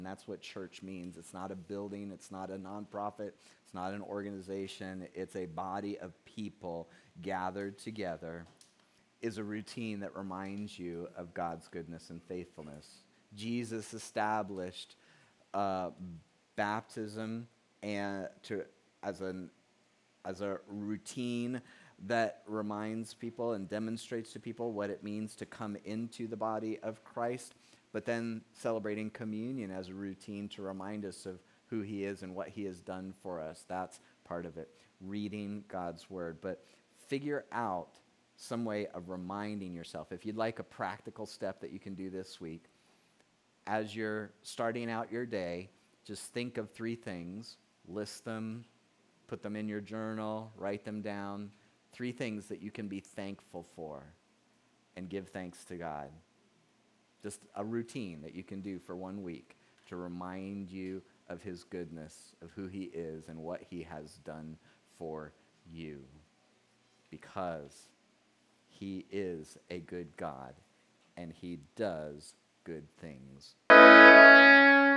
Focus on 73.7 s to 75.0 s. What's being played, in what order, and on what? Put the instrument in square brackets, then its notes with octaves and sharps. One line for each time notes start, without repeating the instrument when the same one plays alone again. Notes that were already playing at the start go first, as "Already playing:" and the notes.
Already playing: [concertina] A3 E4 B4 D#5 [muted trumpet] C#4